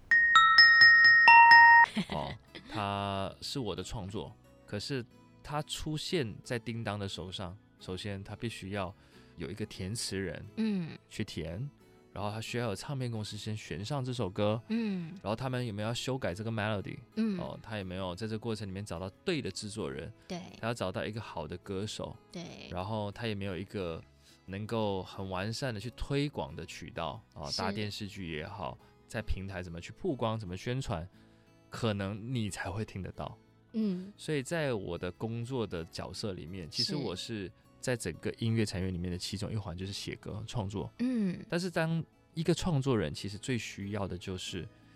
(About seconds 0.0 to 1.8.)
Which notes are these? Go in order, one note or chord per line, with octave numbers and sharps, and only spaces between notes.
A#6
E6
A#6
A#6
A#6
A#5
A#6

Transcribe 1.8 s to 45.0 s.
哦，他是我的创作，可是他出现在叮当的手上，首先他必须要有一个填词人，嗯，去填。然后他需要有唱片公司先选上这首歌，嗯，然后他们有没有要修改这个 melody，嗯，哦，他有没有在这个过程里面找到对的制作人，对，他要找到一个好的歌手，对，然后他也没有一个 能够很完善的去推广的渠道，啊、哦，大电视剧也好，在平台怎么去曝光，怎么宣传，可能你才会听得到，嗯，所以在我的工作的角色里面，其实我是。在整个音乐产业里面的其中一环就是写歌创作，嗯，但是当一个创作人，其实最需要的就是